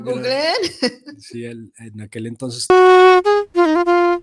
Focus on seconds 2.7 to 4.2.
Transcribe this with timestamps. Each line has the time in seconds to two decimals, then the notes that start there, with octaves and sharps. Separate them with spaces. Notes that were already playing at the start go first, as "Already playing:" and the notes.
Already playing: F#4
3.25 G#4
3.55 F4
3.66 D#4
3.76 F4
3.86 F4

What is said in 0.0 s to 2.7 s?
googleen. sí, el- en aquel entonces